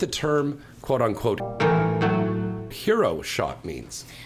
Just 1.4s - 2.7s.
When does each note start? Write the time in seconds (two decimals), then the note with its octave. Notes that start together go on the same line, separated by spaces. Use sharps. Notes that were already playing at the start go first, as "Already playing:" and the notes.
Already playing: A#2 G3
1.60 A2 E3 A3 A#4
2.01 A2 F#3 A3